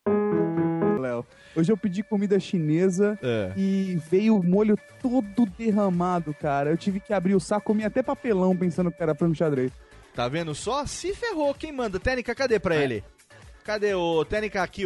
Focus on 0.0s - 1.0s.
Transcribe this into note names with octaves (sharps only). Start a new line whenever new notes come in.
G#3
E3
E3
G#3